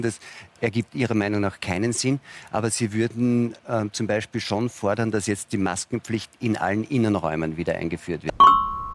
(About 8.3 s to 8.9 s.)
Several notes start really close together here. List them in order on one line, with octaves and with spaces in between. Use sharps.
C#6 C6 E6